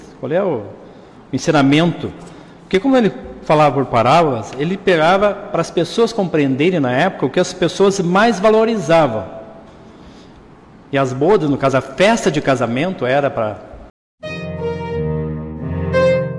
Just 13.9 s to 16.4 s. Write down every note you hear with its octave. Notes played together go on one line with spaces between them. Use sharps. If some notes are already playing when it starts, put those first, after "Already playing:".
F2 C3 D#3 D#5
A#4
D#2 D#3
F2 C3 D#3
C5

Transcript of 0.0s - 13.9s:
Qual é o, ensinamento? Porque como ele falava por parábolas, ele pegava para as pessoas compreenderem na época o que as pessoas mais valorizavam. E as bodas, no caso a festa de casamento, era para,